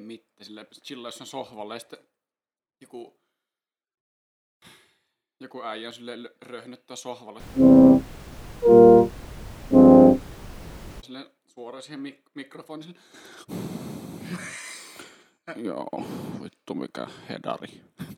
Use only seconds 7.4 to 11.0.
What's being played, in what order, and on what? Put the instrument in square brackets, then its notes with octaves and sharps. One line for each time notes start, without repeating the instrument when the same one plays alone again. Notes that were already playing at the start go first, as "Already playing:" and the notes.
[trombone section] E2 C3 G3 C4
A#2 G3 A#3 F4 A#4
G2 F3 G#3 C4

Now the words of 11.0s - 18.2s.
sille suoraan siihen mik- mikrofoniin. Sille. Joo, vittu mikä hedari.